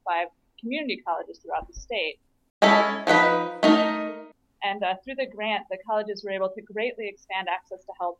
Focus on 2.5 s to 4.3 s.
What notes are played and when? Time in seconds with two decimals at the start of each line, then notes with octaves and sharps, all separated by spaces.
2.62 G#3 C#4 E4 A4 B5
3.07 F3 D#4 B4 B5
3.63 A3 D#4 A#4